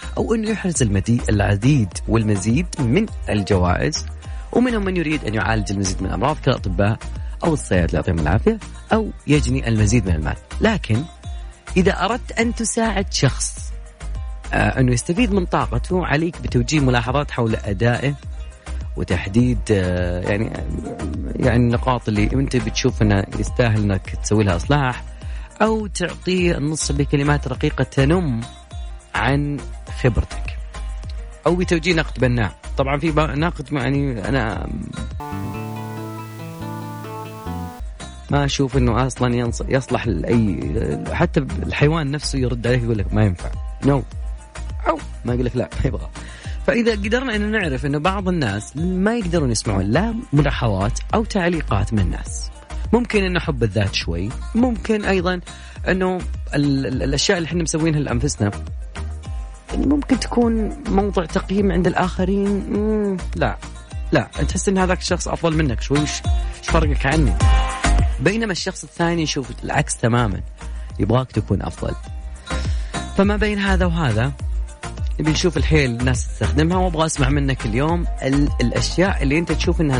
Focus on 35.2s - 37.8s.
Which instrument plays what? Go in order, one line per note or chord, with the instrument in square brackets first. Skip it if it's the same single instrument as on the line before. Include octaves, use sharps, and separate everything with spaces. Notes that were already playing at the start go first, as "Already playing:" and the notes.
Already playing: [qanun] D3 D4
[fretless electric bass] G2 [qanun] A3
[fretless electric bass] B2
[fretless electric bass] A2 [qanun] A3
[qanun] B4
E4
E4
E3
[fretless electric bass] A2 [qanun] D4
[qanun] D4
A3
A3
[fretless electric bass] F2 [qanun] B3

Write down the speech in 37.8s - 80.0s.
ما أشوف إنه أصلا يصلح لأي حتى الحيوان نفسه يرد عليك يقول لك ما ينفع. نو no. أو ما يقول لك لا ما يبغى. فإذا قدرنا إن نعرف إنه بعض الناس ما يقدرون يسمعون لا ملاحظات أو تعليقات من الناس. ممكن إنه حب الذات شوي. ممكن أيضا إنه الأشياء اللي إحنا مسوينها لأنفسنا. ممكن تكون موضع تقييم عند الآخرين. لا. لا تحس إن هذاك الشخص أفضل منك شوي. إيش فرقك عني؟ بينما الشخص الثاني يشوف العكس تماما. يبغاك تكون أفضل. فما بين هذا وهذا نبي نشوف الحيل الناس تستخدمها وأبغى أسمع منك اليوم ال الأشياء اللي أنت تشوف إنها